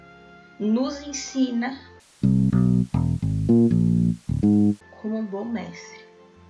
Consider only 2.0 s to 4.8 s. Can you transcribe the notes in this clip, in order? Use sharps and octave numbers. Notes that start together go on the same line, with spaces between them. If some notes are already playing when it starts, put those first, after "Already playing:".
C2
B1
E1
G#1
A#2
A#1
D1
G#2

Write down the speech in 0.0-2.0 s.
nos ensina